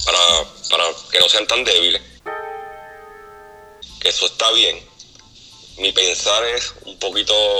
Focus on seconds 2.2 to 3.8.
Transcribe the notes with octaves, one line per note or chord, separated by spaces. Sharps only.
G#4 A4 D#5 G5